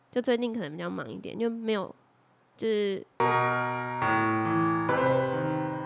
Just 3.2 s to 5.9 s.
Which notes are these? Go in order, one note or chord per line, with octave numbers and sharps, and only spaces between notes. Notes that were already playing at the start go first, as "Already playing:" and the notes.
Already playing: B2 A#4
A2
E3
C3 B4
C5
B4
D#3